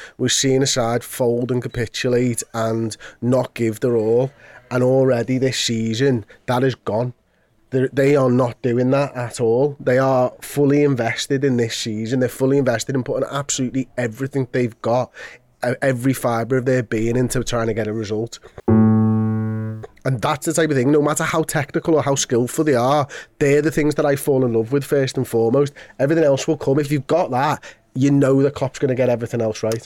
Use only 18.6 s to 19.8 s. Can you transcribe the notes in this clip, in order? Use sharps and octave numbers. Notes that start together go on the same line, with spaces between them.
A2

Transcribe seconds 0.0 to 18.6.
was seeing a side fold and capitulate and not give their all. And already this season, that is gone. They're, they are not doing that at all. They are fully invested in this season. They're fully invested in putting absolutely everything they've got, every fibre of their being into trying to get a result.